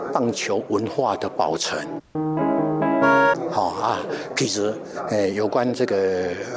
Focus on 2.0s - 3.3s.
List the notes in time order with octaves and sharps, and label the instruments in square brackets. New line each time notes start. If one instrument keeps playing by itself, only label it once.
[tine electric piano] D#3
G#3 C#4 E4
D#3
G#3 C#4 E4
[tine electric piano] C#3 [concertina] A#4 C#5